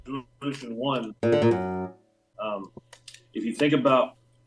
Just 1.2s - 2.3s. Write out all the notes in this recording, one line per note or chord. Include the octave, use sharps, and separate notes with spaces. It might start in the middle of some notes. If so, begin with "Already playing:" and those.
A#2
D3
A#2
F#2